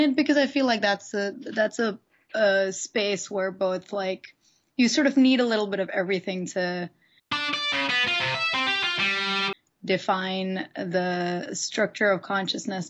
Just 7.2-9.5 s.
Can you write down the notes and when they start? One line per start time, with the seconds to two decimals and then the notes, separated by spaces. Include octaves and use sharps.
7.33 D4
7.54 D5
7.72 C#3
7.90 B3
8.07 F4
8.20 C3
8.34 E5
8.54 C4
8.67 G4
8.84 F4
9.00 G3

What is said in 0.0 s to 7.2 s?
it? Because I feel like that's a that's a, a space where both like you sort of need a little bit of everything to